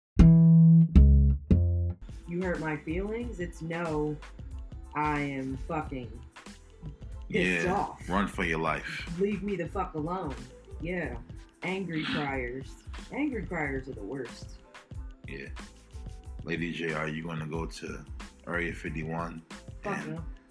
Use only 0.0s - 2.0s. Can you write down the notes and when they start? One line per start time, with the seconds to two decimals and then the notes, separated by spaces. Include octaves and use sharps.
0.19 E3
0.96 C#2
1.51 F2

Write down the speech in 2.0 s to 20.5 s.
you hurt my feelings. It's no, I am fucking pissed yeah, off. run for your life. Leave me the fuck alone. Yeah. Angry criers. Angry criers are the worst. Yeah. Lady J, are you going to go to Area 51? Fuck no.